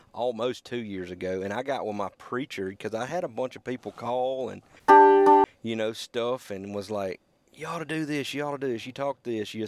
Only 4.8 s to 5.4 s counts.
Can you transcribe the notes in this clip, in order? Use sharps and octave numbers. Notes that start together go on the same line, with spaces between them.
D4 G4
D4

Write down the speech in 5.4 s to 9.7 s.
you know stuff and was like you ought to do this, you ought to do this, you talk this, you're a